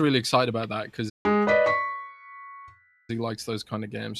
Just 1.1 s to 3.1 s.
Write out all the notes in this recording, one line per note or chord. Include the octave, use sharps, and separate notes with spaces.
G#3
B4 D5 D#5 B6
C#6 B6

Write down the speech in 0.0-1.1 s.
really excited about that because